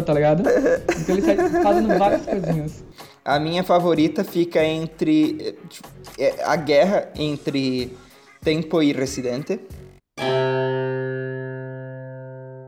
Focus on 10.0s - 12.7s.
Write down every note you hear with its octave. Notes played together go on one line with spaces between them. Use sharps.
C3 E5 G#5 D6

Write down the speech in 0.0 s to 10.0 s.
tá ligado? Então ele sai fazendo várias coisinhas. A minha favorita fica entre eh, tipo, é, a guerra entre Tempo e Residente.